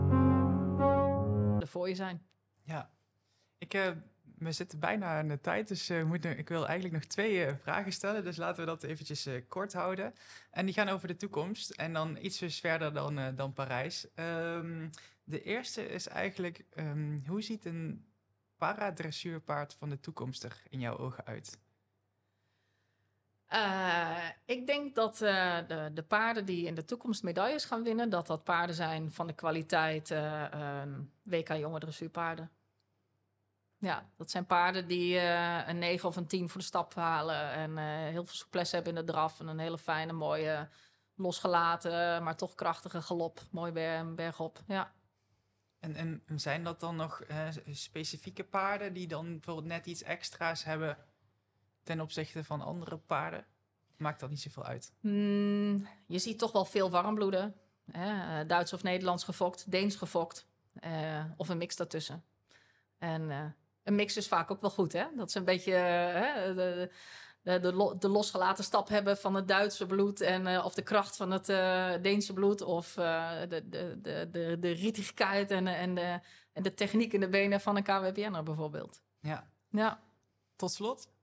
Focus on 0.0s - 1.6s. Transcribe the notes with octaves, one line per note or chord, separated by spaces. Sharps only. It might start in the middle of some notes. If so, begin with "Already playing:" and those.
Already playing: F#2 C#3
C4
C#4
G#2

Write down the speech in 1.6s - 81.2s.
er voor je zijn. ja. Ik, eh, we zitten bijna aan de tijd, dus eh, we moeten, ik wil eigenlijk nog twee vragen stellen. Dus laten we dat eventjes kort houden. En die gaan over de toekomst en dan iets verder dan, dan Parijs. Ehm, de eerste is eigenlijk, ehm, hoe ziet een paradressuurpaard van de toekomst er in jouw ogen uit? Eh, ik denk dat eh, de, de paarden die in de toekomst medailles gaan winnen... dat dat paarden zijn van de kwaliteit eh, WK jonge dressuurpaarden. Ja, dat zijn paarden die een 9 of een 10 voor de stap halen... en heel veel souplesse hebben in de draf... en een hele fijne, mooie, losgelaten, maar toch krachtige galop. Mooi ber bergop, ja. En, en zijn dat dan nog specifieke paarden die dan bijvoorbeeld net iets extra's hebben ten opzichte van andere paarden? Maakt dat niet zoveel uit? Mm, je ziet toch wel veel warmbloeden. Hè? eh, Duits of Nederlands gefokt, Deens gefokt. eh, of een mix daartussen. En eh, een mix is vaak ook wel goed, hè? Dat ze een beetje de, de, de, lo- de losgelaten stap hebben van het Duitse bloed... En, of de kracht van het Deense bloed... of de, de, de, de, de rietigheid en, en, de, en de techniek in de benen van een KWPN'er bijvoorbeeld. Ja. Ja. Tot slot,